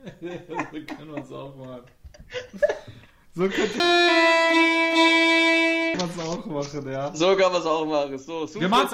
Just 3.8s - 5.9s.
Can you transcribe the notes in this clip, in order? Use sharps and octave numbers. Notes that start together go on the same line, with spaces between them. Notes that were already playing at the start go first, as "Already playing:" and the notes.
Already playing: F4
E4
E4
E4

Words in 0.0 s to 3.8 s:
wir es auch machen. So könnte